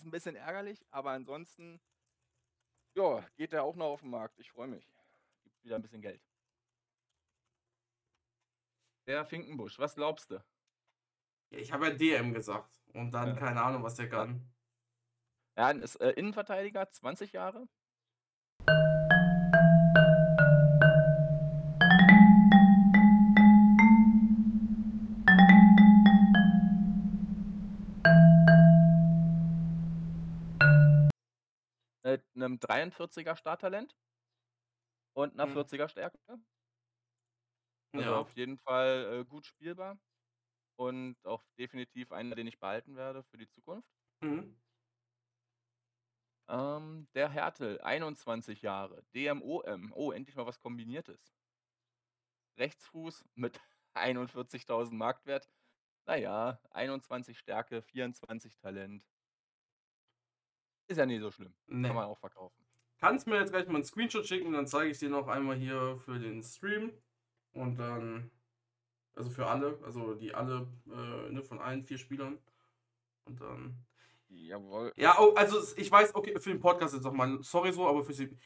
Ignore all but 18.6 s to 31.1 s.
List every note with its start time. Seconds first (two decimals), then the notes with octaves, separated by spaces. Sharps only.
18.68 D#3
19.11 F3
19.53 E3
19.96 D#3
20.39 D3
20.81 D#3
21.81 F3
21.91 F#3
21.99 G3
22.09 G#3
22.52 G3
22.94 G#3
23.37 G#3
23.79 A3
25.28 F#3
25.39 G3
25.49 G#3
25.78 G#3
26.06 G3
26.35 F3
28.05 E3
28.48 E3
30.61 D3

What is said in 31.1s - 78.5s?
Mit einem 43er Starttalent und einer Mhm. 40er Stärke. Also Ja. auf jeden Fall äh, gut spielbar. Und auch definitiv einer, den ich behalten werde für die Zukunft. Mhm. Ähm, der Hertel, 21 Jahre, DMOM. Oh, endlich mal was Kombiniertes. Rechtsfuß mit 41.000 Marktwert. Naja, 21 Stärke, 24 Talent. Ist ja nie so schlimm. Nee. Kann man auch verkaufen. Kannst mir jetzt gleich mal einen Screenshot schicken, dann zeige ich dir noch einmal hier für den Stream. Und dann, also für alle, also die alle, äh, ne, von allen vier Spielern. Und dann. Jawohl. Ja, oh, also ich weiß, okay, für den Podcast jetzt nochmal, sorry so, aber für sie.